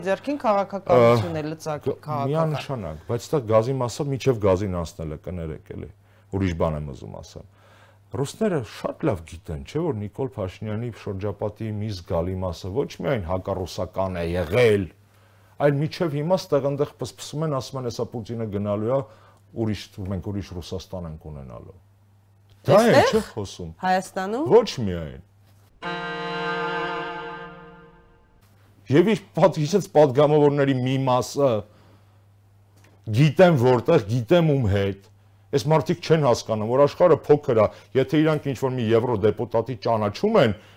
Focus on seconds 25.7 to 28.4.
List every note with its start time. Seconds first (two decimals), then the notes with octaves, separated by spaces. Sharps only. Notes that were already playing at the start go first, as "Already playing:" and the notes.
25.82 D#3 F3